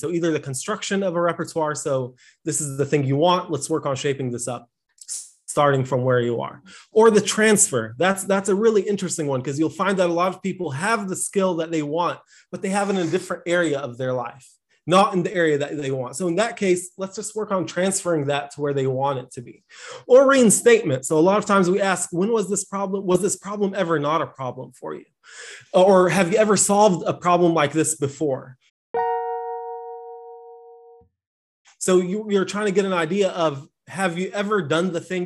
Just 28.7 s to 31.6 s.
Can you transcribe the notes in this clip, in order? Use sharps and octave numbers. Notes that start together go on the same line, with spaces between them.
A#4 F#5 A#5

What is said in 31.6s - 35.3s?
So you, you're trying to get an idea of have you ever done the thing